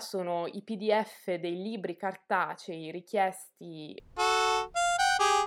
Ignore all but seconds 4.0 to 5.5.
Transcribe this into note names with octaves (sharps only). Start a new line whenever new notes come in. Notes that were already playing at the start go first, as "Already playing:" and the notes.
F#4 A4
F5
F#5 G5
G4 G#4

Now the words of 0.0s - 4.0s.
sono i PDF dei libri cartacei richiesti